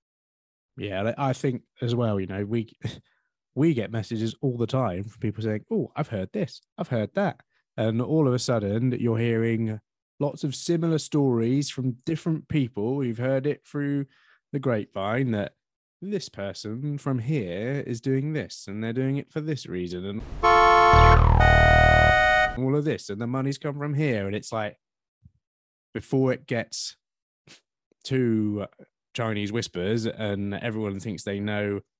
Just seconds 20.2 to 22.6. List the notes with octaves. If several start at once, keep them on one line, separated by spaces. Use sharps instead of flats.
F4 A4 C#6
D#1
D#5 F#5